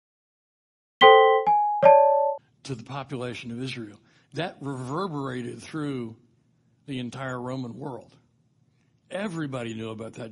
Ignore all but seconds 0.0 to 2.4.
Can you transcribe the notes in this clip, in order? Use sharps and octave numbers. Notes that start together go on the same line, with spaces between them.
A4 C5 G5 C6 B6 G7
G#5
C#5 D5 A5